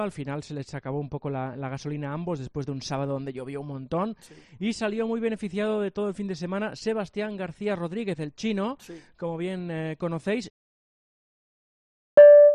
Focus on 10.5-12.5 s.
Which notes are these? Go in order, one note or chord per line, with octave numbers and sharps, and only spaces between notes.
D5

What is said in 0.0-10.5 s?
Al final se les acabó un poco la, la gasolina a ambos después de un sábado donde llovió un montón. Y salió muy beneficiado de todo el fin de semana Sebastián García Rodríguez, el chino, Sí. como bien eh, conocéis.